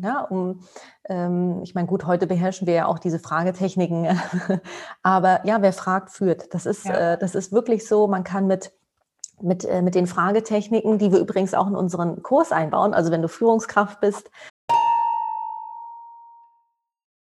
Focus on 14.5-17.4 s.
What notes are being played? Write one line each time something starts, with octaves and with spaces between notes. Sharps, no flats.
A5 A#5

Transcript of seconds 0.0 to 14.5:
Ja, um, ähm, ich meine, gut, heute beherrschen wir ja auch diese Fragetechniken. Aber ja, wer fragt, führt. Das ist, ja. äh, das ist wirklich so. Man kann mit mit, äh, mit den Fragetechniken, die wir übrigens auch in unseren Kurs einbauen. Also wenn du Führungskraft bist,